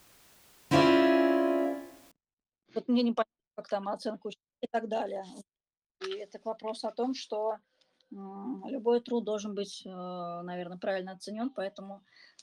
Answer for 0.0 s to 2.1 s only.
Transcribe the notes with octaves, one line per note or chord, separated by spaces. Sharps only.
C4 C#4 E4 F4 G#4 D5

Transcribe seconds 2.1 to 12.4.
вот мне не понятно, как там оценку и так далее. И это к вопросу о том, что любой труд должен быть, э, наверное, правильно оценен, поэтому